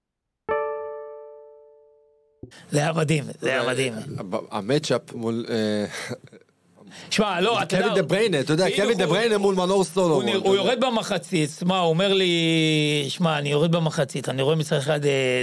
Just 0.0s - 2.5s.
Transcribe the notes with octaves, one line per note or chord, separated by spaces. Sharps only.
A4 D5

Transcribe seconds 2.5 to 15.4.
זה היה מדהים, זה היה מדהים. ה matchup מול... אה, שמע, לא, אתה יודע... קווין דה בריינה, אתה יודע, קווין דה בריינה מול מנור סולומון. הוא. יורד במחצית, שמע, הוא אומר לי, שמע, אני יורד במחצית, אני רואה מצד אחד אה,